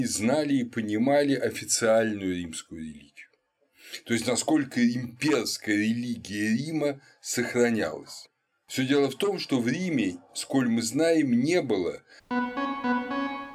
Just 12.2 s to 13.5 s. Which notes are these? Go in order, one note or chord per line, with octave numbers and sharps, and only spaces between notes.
B3
C#4
B3
C#4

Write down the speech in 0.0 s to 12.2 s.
знали и понимали официальную римскую религию. То есть, насколько имперская религия Рима сохранялась. Все дело в том, что в Риме, сколь мы знаем, не было